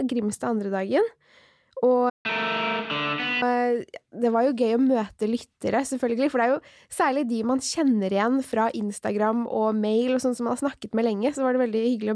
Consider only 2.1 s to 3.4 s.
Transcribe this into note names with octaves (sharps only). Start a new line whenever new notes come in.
A3 A#4
D3
B3